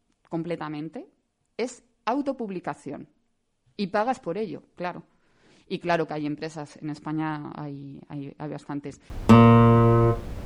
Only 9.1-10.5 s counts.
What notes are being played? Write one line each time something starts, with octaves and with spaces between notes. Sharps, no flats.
A#2